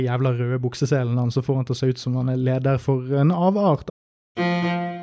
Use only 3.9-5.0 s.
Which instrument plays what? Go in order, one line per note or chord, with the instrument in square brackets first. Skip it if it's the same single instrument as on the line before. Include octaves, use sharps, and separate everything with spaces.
[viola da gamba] F3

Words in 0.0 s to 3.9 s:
jævla røde bukseselene hans, så får han til å se ut som han er leder for en avart